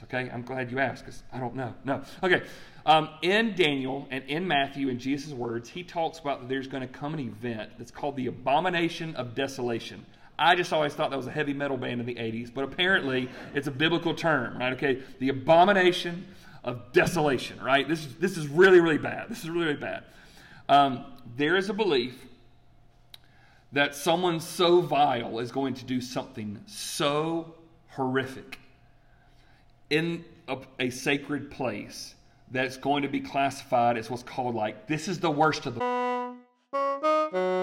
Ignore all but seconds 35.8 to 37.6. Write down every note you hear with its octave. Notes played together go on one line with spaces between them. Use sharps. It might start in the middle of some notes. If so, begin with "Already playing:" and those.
Already playing: B3
C#4
D#4
F#3